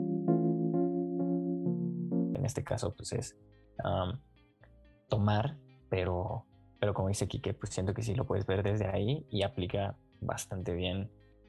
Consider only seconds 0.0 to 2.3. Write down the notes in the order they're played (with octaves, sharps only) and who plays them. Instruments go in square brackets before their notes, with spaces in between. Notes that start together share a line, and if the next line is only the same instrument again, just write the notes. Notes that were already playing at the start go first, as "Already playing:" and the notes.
Already playing: [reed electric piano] E3 G3 C#4 F4
E3 A3 C#4 F4
F3 C#4 F4
F3 C#4 F4
C#3 F3 A#3
F3 A#3 C#4